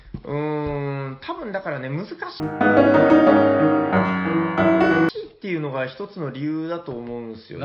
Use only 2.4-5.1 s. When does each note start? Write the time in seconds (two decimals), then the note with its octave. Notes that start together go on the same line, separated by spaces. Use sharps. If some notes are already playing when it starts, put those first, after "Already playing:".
Already playing: G#2 D#3
2.61 G#2 B3
2.77 C#4
2.94 D#3 D#4
3.10 D#4
3.27 G#2 C#4
3.59 D#3
3.93 F#2
4.25 E3
4.58 F#2 E4
4.80 F#4
4.91 E3